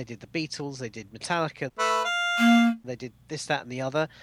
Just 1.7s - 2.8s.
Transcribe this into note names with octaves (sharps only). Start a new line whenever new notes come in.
A3 B4
F5
A#3